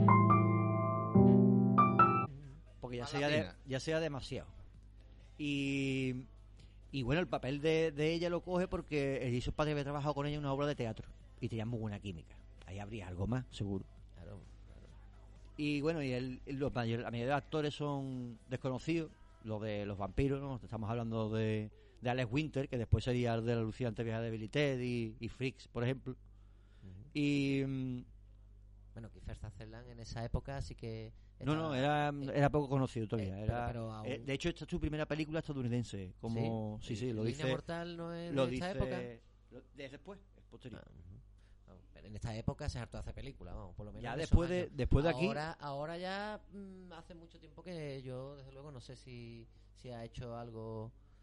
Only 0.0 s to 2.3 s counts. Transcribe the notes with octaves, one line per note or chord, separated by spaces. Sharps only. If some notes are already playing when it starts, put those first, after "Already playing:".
Already playing: A2 E3 G3
C6
D6
B2 G3
D6
E6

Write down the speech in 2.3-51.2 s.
Porque ya sea de- ya sea demasiado. Y y bueno el papel de, de ella lo coge porque el hizo padre había trabajado con ella en una obra de teatro y tenía muy buena química. Ahí habría algo más seguro. Claro, y bueno, y el, los mayor- la mayoría de actores son desconocidos, los de los vampiros, ¿no? Estamos hablando de, de Alex Winter, que después sería el de la alucinante vieja de Billy Ted y, y Freaks, por ejemplo. Y. mm, Bueno, Kiefer Sutherland en esa época sí que... No, no, era, eh, era poco conocido todavía. eh, era, pero- pero aún- eh, de hecho, esta es su primera película estadounidense. Como, sí, sí, lo Línea dice. Mortal no es lo de esta dice- época. lo- de después, es posterior. Ah. Vamos, en esta época se hartó hace películas, vamos, por lo menos. Ya después de- después de aquí- Ahora, ahora ya mm, hace mucho tiempo que yo, desde luego, no sé si, si ha hecho algo.